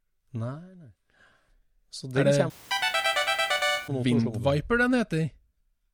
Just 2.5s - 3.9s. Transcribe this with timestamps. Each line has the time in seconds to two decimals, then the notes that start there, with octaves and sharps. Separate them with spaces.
2.71 G5 B5
2.82 F#5 A5
2.94 E5 G5
3.05 E5 G5
3.16 D5 F#5
3.28 E5 G5
3.39 E5 G5
3.50 D5 F#5
3.62 D5 F#5